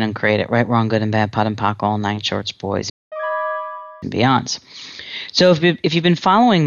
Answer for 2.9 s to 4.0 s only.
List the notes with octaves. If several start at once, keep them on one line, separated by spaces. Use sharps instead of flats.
D#5 B5 D6 G#6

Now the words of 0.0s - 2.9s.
uncreate it. Right, wrong, good and bad, POD and POC, all nine shorts, boys